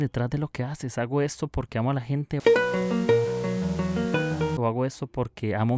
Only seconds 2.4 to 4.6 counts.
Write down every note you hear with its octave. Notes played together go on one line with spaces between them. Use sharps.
A#4
B1 B4
F#3
A#3
A#2 A#4
B1
F#3
E2
F#3
A#3
D#3 B4
E2
A#4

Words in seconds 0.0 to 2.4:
detrás de lo que haces. Hago esto porque amo a la gente